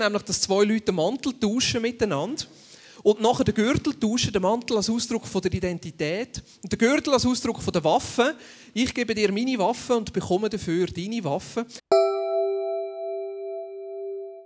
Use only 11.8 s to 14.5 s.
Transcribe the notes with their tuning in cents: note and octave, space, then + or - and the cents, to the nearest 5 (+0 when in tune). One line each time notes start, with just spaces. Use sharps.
G4 +0 E5 +15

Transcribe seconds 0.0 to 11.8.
nämlich, dass zwei Leute den Mantel tauschen miteinander. Und nachher den Gürtel tauschen, den Mantel als Ausdruck von der Identität und den Gürtel als Ausdruck von der Waffe. Ich gebe dir meine Waffe und bekomme dafür deine Waffe.